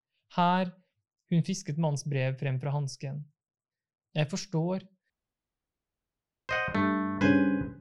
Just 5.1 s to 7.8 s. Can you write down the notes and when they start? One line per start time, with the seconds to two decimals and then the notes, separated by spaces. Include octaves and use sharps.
6.49 C5 D#5 F#5
6.75 G2 A3
7.21 G2 C#3 B4 C5 G#5